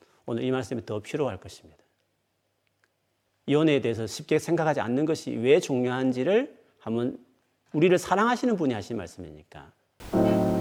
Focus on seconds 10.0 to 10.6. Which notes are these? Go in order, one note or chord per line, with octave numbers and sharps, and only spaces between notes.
A2 F#3 A3 C4 D#4